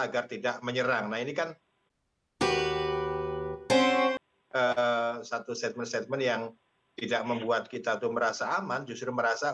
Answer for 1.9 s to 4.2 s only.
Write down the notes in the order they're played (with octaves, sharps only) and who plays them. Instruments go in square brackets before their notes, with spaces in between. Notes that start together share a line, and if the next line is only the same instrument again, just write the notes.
[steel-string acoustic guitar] D#2 F#4 B4 [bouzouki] G4
[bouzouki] C4 C#4 F#4 [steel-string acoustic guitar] C5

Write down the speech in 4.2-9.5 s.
eh, satu statement-statement yang tidak membuat kita tuh merasa aman, justru merasa